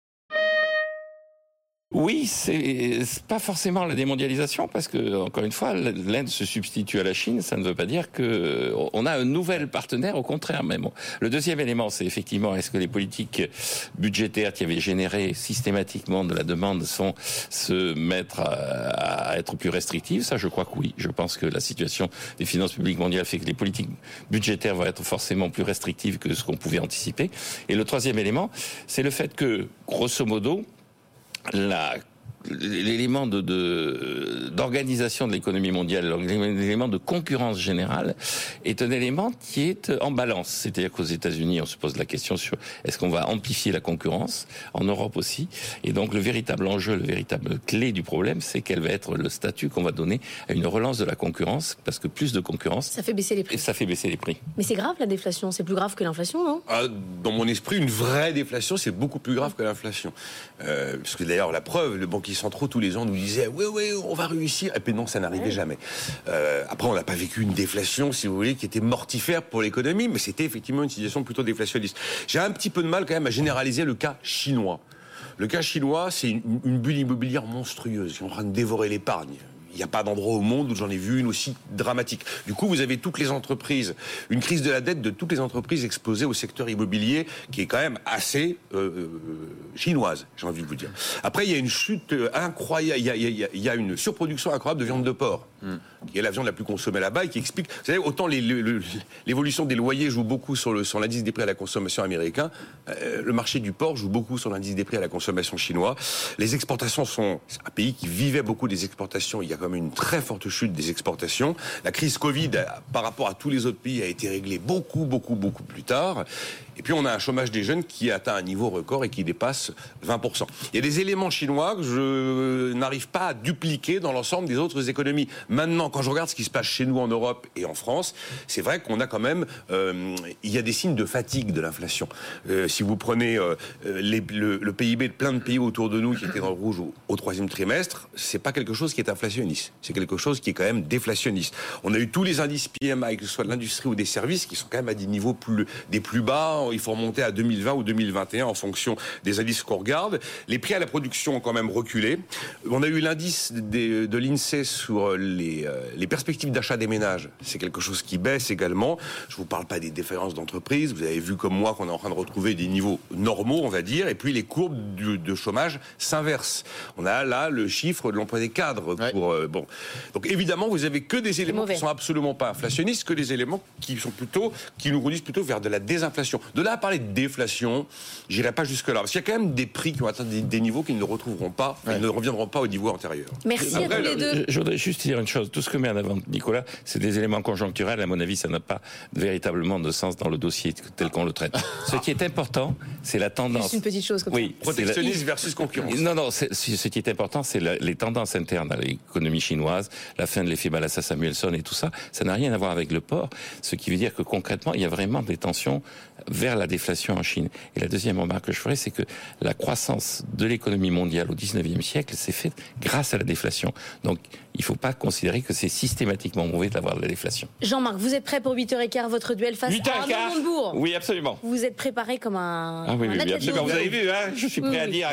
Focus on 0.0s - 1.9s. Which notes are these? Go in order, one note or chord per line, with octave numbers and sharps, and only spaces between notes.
D#5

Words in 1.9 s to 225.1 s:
oui, c'est c'est pas forcément la démondialisation parce que encore une fois, l'Inde se substitue à la Chine. Ça ne veut pas dire que on a un nouvel partenaire. Au contraire, même. Le deuxième élément, c'est effectivement est-ce que les politiques budgétaires qui avaient généré systématiquement de la demande sont se mettre à, être plus restrictives? Ça, je crois que oui. Je pense que la situation des finances publiques mondiales fait que les politiques budgétaires vont être forcément plus restrictives que ce qu'on pouvait anticiper. Et le troisième élément, c'est le fait que, grosso modo, l'élément de- d'organisation de l'économie mondiale, l'élément de concurrence générale est un élément qui est en balance. C'est-à-dire qu'aux États-Unis, on se pose la question sur est-ce qu'on va amplifier la concurrence, en Europe aussi. Et donc le véritable enjeu, le véritable clé du problème, c'est quel va être le statut qu'on va donner à une relance de la concurrence, parce que plus de concurrence, Ça fait baisser les et prix. ça fait baisser les prix. Mais c'est grave la déflation, c'est plus grave que l'inflation, non? Ah, dans mon esprit, une vraie déflation, c'est beaucoup plus grave que l'inflation. Euh, parce que d'ailleurs, la preuve, le banquier centraux tous les ans nous disait oui, oui, on va réussir. Et puis non, ça n'arrivait jamais. Euh, après, on n'a pas vécu une déflation, si vous voulez, qui était mortifère pour l'économie, mais c'était effectivement une situation plutôt déflationniste. J'ai un petit peu de mal quand même à généraliser le cas chinois. Le cas chinois, c'est une, une bulle immobilière monstrueuse qui est en train de dévorer l'épargne. Il n'y a pas d'endroit au monde où j'en ai vu une aussi dramatique. Du coup, vous avez toutes les entreprises, une crise de la dette de toutes les entreprises exposées au secteur immobilier qui est quand même assez euh, euh, chinoise, j'ai envie de vous dire. Après, il y a une chute incroyable, il y a, il y a- il y a une surproduction incroyable de viande de porc. qui est la viande la plus consommée là-bas et qui explique, vous savez, autant l'évolution des loyers joue beaucoup sur l'indice des prix à la consommation américain, euh, le marché du porc joue beaucoup sur l'indice des prix à la consommation chinois. Les exportations sont un pays qui vivait beaucoup des exportations. Il y a une très forte chute des exportations. La crise Covid, euh, par rapport à tous les autres pays, a été réglée beaucoup, beaucoup, beaucoup plus tard. Et puis on a un chômage des jeunes qui atteint un niveau record et qui dépasse 20%. Il y a des éléments chinois que je n'arrive pas à dupliquer dans l'ensemble des autres économies. Maintenant, quand je regarde ce qui se passe chez nous en Europe et en France, c'est vrai qu'on a quand même, euh, il y a des signes de fatigue de l'inflation. Euh, si vous prenez euh, le, PIB de plein de pays autour de nous qui étaient dans le rouge au, au troisième trimestre, c'est pas quelque chose qui est inflationniste. C'est quelque chose qui est quand même déflationniste. On a eu tous les indices PMI, que ce soit de l'industrie ou des services, qui sont quand même à des niveaux plus, des plus bas. Il faut remonter à 2020 ou 2021 en fonction des indices qu'on regarde. Les prix à la production ont quand même reculé. On a eu l'indice de l'INSEE sur les, euh, les perspectives d'achat des ménages. C'est quelque chose qui baisse également. Je vous parle pas des différences d'entreprise. Vous avez vu comme moi qu'on est en train de retrouver des niveaux normaux, on va dire. Et puis les courbes du- de chômage s'inversent. On a là le chiffre de l'emploi des cadres. Ouais. Euh, bon. Donc évidemment, vous avez que des éléments qui sont absolument pas inflationnistes, que des éléments qui sont plutôt, qui nous conduisent plutôt vers de la désinflation. De là à parler de déflation, j'irai pas jusque là. Parce qu'il y a quand même des prix qui ont atteint des, des niveaux qu'ils ne retrouveront pas, ils ne reviendront pas au niveau antérieur. Merci Après, à tous les le- deux. Je, je voudrais juste dire une chose. Tout ce que met en avant Nicolas, c'est des éléments conjoncturels. À mon avis, ça n'a pas véritablement de sens dans le dossier tel qu'on le traite. Ce qui est important, c'est la tendance. Juste une petite chose comme Oui, la- Protectionnisme versus concurrence. non, non, ce qui est important, c'est les tendances internes à l'économie chinoise, la fin de l'effet Balassa Samuelson et tout ça. Ça n'a rien à voir avec le port. Ce qui veut dire que concrètement, il y a vraiment des tensions vers la déflation en Chine. Et la deuxième remarque que je ferai, c'est que la croissance de l'économie mondiale au 19e siècle s'est faite grâce à la déflation. Donc, il ne faut pas considérer que c'est systématiquement mauvais d'avoir de la déflation. Jean-Marc, vous êtes prêt pour 8h15, votre duel face 8 à Arnaud Montebourg Oui, absolument. Vous êtes préparé comme un, Ah oui, un oui, oui, absolument. Vous avez vu, hein, je suis prêt Oui, à dire.